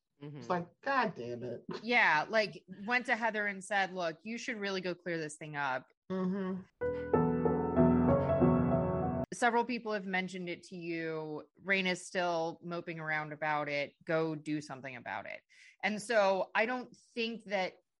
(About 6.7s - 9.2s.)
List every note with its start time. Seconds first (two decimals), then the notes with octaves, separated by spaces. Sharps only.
6.81 E1 B4
7.13 E2 B2 F#3 A4
7.45 E1 A4
7.76 E2 B2 F#3 E5
8.08 F#1 C#5
8.29 E5
8.40 E2 B2 F#3
8.71 F#1 E5
9.02 B2 F#3 F#5